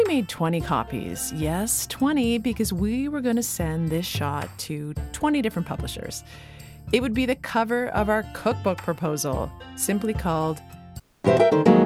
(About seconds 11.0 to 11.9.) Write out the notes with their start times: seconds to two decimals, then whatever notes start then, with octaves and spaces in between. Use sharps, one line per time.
11.24 E2 B2 G4 C5 E5
11.39 A#4 E5 G5
11.51 D3 D#3 C5
11.65 F2 D#3 F#3 G#3 A#3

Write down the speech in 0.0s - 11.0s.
made 20 copies. Yes, 20, because we were going to send this shot to 20 different publishers. It would be the cover of our cookbook proposal, simply called